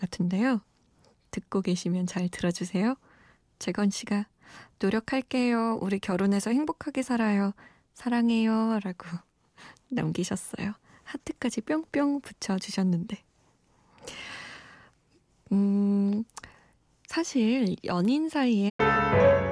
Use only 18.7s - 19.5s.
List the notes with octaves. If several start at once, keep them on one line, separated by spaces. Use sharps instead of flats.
C#2 A4
C#2
F#2 B4
C#5